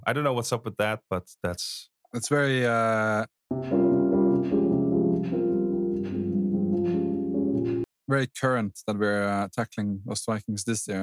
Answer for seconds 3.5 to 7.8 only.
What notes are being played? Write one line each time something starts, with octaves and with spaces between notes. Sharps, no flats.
C3
G3 C#4 F4 A#4
C3
G3 C#4 F4 A#4
C3
F3 G#3 C#4 G4
C3
F3 G#3 C#4 G4
G3
C4 F4 A#4
G3
C4 F4 A#4
G2
F3 G#3 C4 F4
G2
F3 G#3 C4 F4
F3
G#3 C#4 G4
F3
G#3 C#4 G4
A#2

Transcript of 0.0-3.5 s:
I don't know what's up with that, but that's it's very uh,